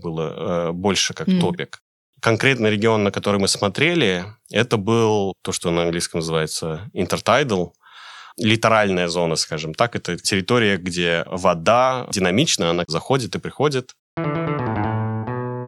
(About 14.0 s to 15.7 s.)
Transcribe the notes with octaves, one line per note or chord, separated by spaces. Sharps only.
E3
D3
E3
D3
B2
A2
G#2
A2
B2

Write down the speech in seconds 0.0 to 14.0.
было э, больше как mm. топик конкретно регион, на который мы смотрели, это был то, что на английском называется intertidal, литеральная зона, скажем так. Это территория, где вода динамична, она заходит и приходит.